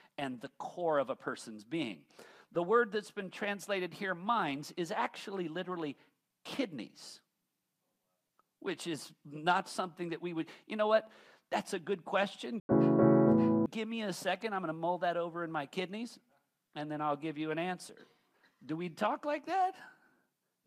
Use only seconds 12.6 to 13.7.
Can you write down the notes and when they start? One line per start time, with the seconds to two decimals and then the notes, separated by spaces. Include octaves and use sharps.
12.69 C#3 E3 A3 C#4 F#4
12.98 C#3 E3 A3 C#4 F#4
13.27 A2 E3 B3